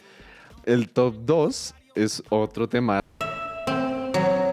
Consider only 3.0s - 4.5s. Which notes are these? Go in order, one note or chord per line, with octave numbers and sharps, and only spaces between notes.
E5
C4
F#3